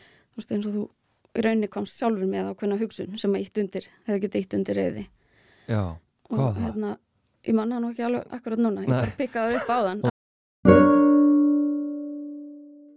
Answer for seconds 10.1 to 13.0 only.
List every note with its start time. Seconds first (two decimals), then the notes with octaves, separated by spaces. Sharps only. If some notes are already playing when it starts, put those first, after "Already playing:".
10.65 D4 A#4 C#5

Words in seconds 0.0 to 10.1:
þú veist eins og þú í rauninni komst sjálfur með ákveðna hugsun sem að ítt undir, hefði getið ítt undir reyði. já, Og hérna, ég manna nú ekki alveg akkurat núna, ég bara pikkaði upp á þann, Ok.